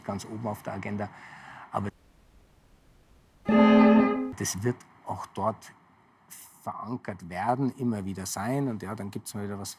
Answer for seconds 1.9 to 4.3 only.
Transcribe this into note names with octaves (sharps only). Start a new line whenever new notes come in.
A3 C4 G#4 D5 A5